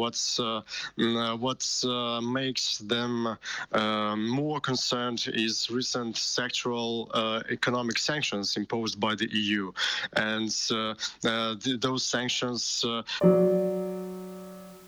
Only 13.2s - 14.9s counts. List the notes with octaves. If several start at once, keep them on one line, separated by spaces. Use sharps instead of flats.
F#3 D5